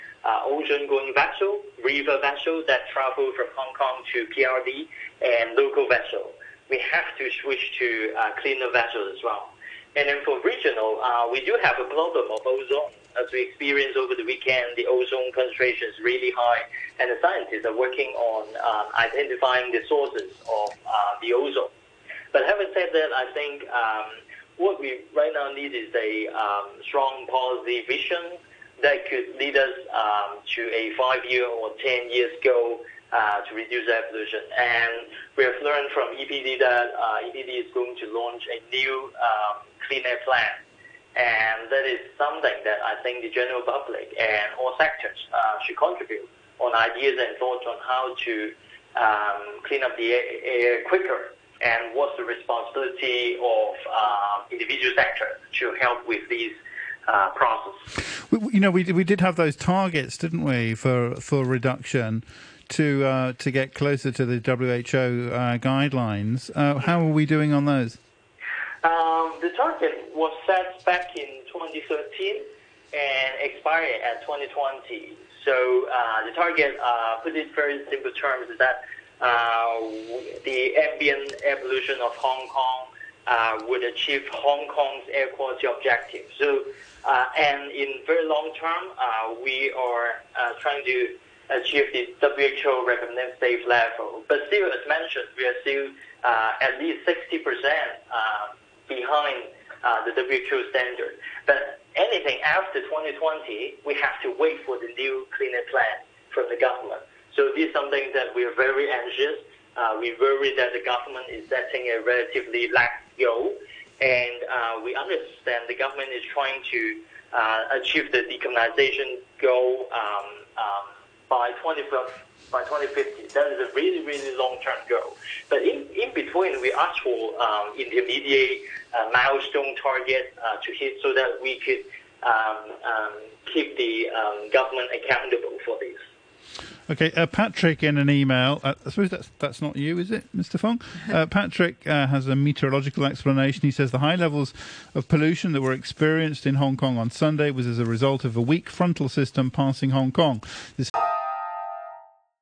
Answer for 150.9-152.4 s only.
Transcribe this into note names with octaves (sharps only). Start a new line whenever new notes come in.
E5 F5 G5 A5 A#5 D#6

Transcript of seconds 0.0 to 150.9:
uh, ocean-going vessel, river vessel that travel from Hong Kong to PRD, and local vessel we have to switch to uh, cleaner vessels as well. And then for regional, uh, we do have a problem of ozone. As we experienced over the weekend, the ozone concentration is really high, and the scientists are working on um, identifying the sources of uh, the ozone. But having said that, I think um, what we right now need is a um, strong policy vision that could lead us um, to a five-year or ten years goal to reduce air pollution. And we have learned from EPD that uh, EPD is going to launch a new um, clean air plan. And that is something that I think the general public and all sectors uh, should contribute on ideas and thoughts on how to um, clean up the air, quicker and what's the responsibility of uh, individual sector to help with these uh, process. We, you know, we we did have those targets, didn't we, for for reduction to uh, to get closer to the WHO uh, guidelines. Uh, how are we doing on those? Um, the target was set back in 2013 and expired at 2020. So uh, the target, uh, put it very simple terms, is that uh, the ambient evolution of Hong Kong uh, would achieve Hong Kong's air quality objective. So, uh, and in very long term, uh, we are trying to achieve the WHO recommended safe level. But still, as mentioned, we are still at least 60% behind the WHO standard. But anything after 2020, we have to wait for the new cleaner plan from the government. So this is something that we are very anxious. Uh, we worry that the government is setting a relatively lax goal, and uh, we understand the government is trying to uh, achieve the decarbonization goal um, um, by 20, by 2050. That is a really, really long-term goal. But in, in between, we ask for um, intermediate uh, milestone target uh, to hit so that we could um, um, keep the um, government accountable for this. Okay, uh, Patrick in an email. Uh, I suppose that's that's not you, is it, Mr. Fong? Uh, Patrick uh, has a meteorological explanation. He says the high levels of pollution that were experienced in Hong Kong on Sunday was as a result of a weak frontal system passing Hong Kong. This